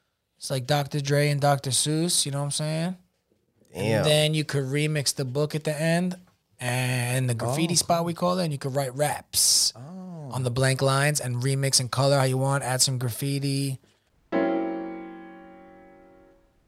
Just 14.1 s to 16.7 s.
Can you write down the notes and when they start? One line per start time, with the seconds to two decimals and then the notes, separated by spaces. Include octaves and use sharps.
14.32 F#3 A#3 C4 C#4 E4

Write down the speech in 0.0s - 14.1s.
It's like Dr. Dre and Dr. Seuss. You know what I'm saying? Damn. And then you could remix the book at the end and the graffiti oh. spot we call it, and you could write raps oh. on the blank lines and remix and color how you want, add some graffiti,